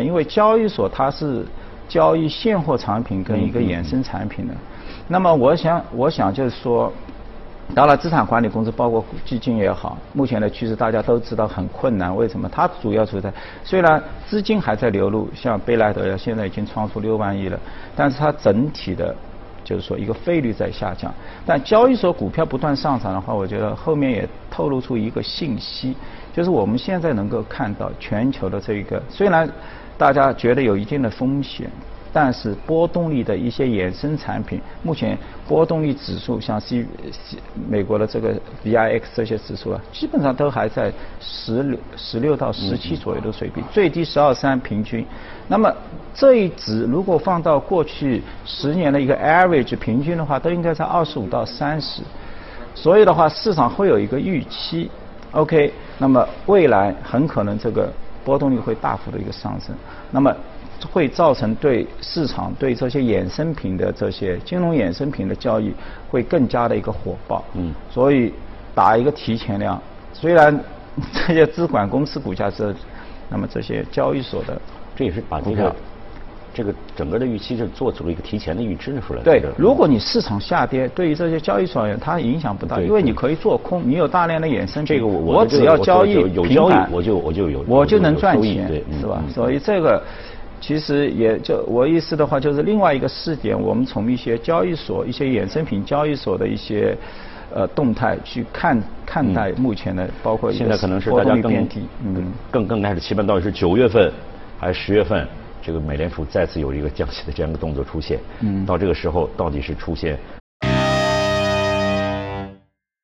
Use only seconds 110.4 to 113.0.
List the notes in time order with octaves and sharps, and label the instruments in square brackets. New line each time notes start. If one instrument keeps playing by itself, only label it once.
[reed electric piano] C2 [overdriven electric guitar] G2 [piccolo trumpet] D#5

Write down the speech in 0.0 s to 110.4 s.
因为交易所它是交易现货产品跟一个衍生产品的。那么我想，我想就是说。当然，资产管理公司包括基金也好，目前的趋势大家都知道很困难。为什么？它主要处在虽然资金还在流入，像贝莱德现在已经创出六万亿了，但是它整体的，就是说一个费率在下降。但交易所股票不断上涨的话，我觉得后面也透露出一个信息，就是我们现在能够看到全球的这一个，虽然大家觉得有一定的风险。但是波动率的一些衍生产品，目前 波动率指数像 C C 美国的这个 VIX 这些指数啊，基本上都还在十六十六到十七左右的水平，最低十二三平均。那么 这一值如果放到过去十年的一个 average 平均的话，都应该在二十五到三十。所以的话，市场会有一个预期，OK，那么未来很可能这个 波动率会大幅的一个上升，那么会造成对市场对这些衍生品的这些金融衍生品的交易会更加的一个火爆，嗯，所以打一个提前量，虽然这些资管公司股价是，那么这些交易所的，这也是把这个。这个整个的预期是做出了一个提前的预知出来。对，如果你市场下跌，对于这些交易所而言，它影响不大，因为你可以做空，你有大量的衍生。这个我我只要交易有交易，我就我就有我就能赚钱，对，是吧？所以这个其实也就我意思的话，就是另外一个试点，我们从一些交易所、一些衍生品交易所的一些呃动态去看看待目前的，包括现在可能是大家更嗯更更开始期盼到底是九月份还是十月份。这个美联储再次有一个降息的这样一个动作出现，嗯，到这个时候到底是出现